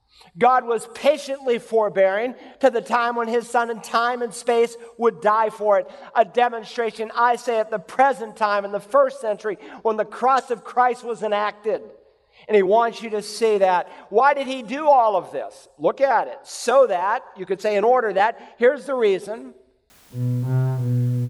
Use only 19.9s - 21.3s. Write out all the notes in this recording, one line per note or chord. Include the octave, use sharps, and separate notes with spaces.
B2
C3
B2